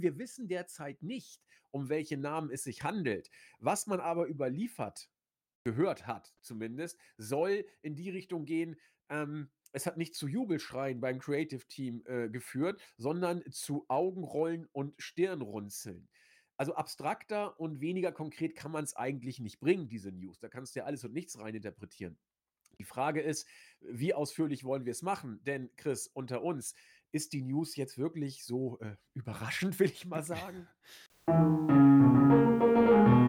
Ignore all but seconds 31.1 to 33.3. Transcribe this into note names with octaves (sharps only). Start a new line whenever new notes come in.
E3
D#3
C#3
B2
C#3
A#3
A#3
A#3
A#3
A#3
G#3
B2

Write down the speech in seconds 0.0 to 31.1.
Wir wissen derzeit nicht, um welche Namen es sich handelt. Was man aber überliefert, gehört hat zumindest, soll in die Richtung gehen, ähm, es hat nicht zu Jubelschreien beim Creative Team äh, geführt, sondern zu Augenrollen und Stirnrunzeln. Also abstrakter und weniger konkret kann man es eigentlich nicht bringen, diese News. Da kannst du ja alles und nichts reininterpretieren. Die Frage ist, wie ausführlich wollen wir es machen? Denn, Chris, unter uns, ist die News jetzt wirklich so äh, überraschend, will ich mal sagen?